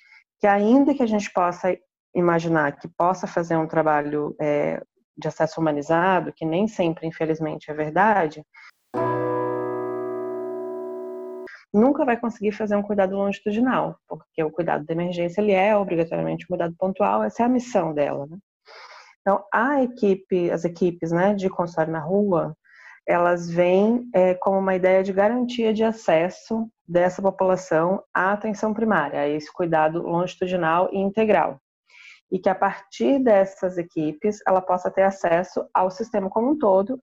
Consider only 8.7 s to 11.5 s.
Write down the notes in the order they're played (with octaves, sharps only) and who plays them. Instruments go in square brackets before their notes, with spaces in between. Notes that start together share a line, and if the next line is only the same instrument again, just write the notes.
[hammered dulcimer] B2 D#4 E4 D5